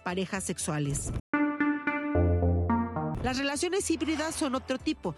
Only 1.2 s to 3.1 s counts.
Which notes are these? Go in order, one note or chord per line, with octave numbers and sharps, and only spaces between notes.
D4
D4
D4
F2
F2
A#3
D#3